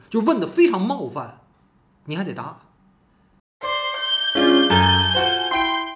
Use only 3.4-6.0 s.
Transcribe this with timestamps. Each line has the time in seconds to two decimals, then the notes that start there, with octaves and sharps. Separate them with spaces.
3.63 C5 D5
3.97 G6
4.35 G#3 C#4 D4 F4
4.70 F#2 A4 G#5 A5
5.14 F4 F#4 C5
5.51 E4 G5 C6 D7